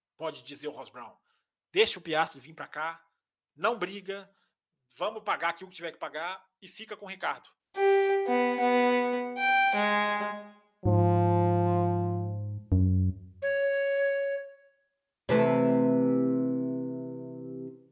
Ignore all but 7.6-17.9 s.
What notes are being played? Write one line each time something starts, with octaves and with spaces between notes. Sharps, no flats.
G4
B3
B3
G5
G#3
G#2 F3
F#2
C#5
C3 E3 A3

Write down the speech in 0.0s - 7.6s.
Pode dizer o Ross Brown. Deixa o Piastri vir para cá, não briga, vamos pagar aqui o que tiver que pagar e fica com o Ricardo.